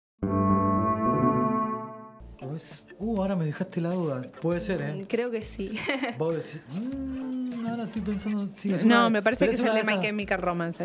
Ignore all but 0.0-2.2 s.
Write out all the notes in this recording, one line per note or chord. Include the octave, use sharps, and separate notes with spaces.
G2 A3
G2
A2
B2
D3
B2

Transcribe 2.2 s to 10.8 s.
¿Pues? Uh, ahora me dejaste la duda. Puede ser, ¿eh? Creo que sí. Vos decís, "Mm, ahora estoy pensando. sí, es No, una- me parece que es el de My Chemical Romance.